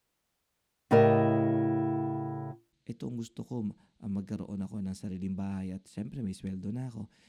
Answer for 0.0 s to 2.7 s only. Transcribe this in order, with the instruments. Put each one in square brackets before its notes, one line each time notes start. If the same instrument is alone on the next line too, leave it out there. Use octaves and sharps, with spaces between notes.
[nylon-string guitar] A2 C#3 E4 G4 A#4 D#5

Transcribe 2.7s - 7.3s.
ito ang gusto ko, uh, magkaroon ako ng sariling bahay at siyempre may sweldo na ako.